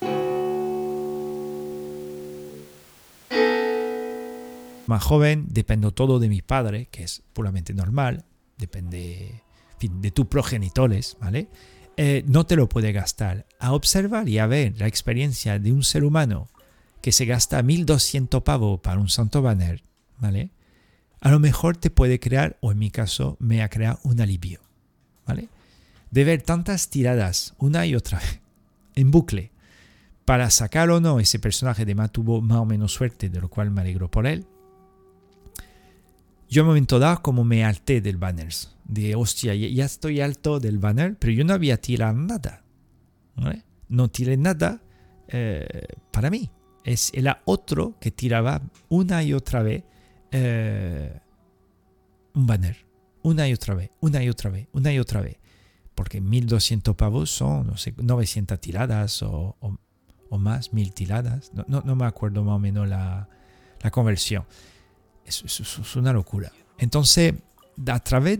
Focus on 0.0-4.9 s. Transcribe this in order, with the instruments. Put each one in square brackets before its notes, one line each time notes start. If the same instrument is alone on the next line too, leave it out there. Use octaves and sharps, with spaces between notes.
[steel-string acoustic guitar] D2 G#2 F#4
[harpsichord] B3 C#4 D#4 A4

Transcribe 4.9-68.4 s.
más joven, dependo todo de mi padre, que es puramente normal, depende de tus progenitores, ¿vale? Eh, no te lo puede gastar. A observar y a ver la experiencia de un ser humano que se gasta 1200 pavos para un santo banner, ¿vale? A lo mejor te puede crear, o en mi caso me ha creado un alivio, ¿vale? De ver tantas tiradas una y otra vez, en bucle, para sacar o no ese personaje de más tuvo más o menos suerte, de lo cual me alegro por él. Yo en momento dado como me alté del banners, de hostia, ya estoy alto del banner, pero yo no había tirado nada. No tiré nada eh, para mí. Es el otro que tiraba una y otra vez eh, un banner. Una y otra vez, una y otra vez, una y otra vez. Porque 1200 pavos son, no sé, 900 tiradas o, más, 1000 tiradas. No, no, me acuerdo más o menos la, conversión. Es, una locura. Entonces, a través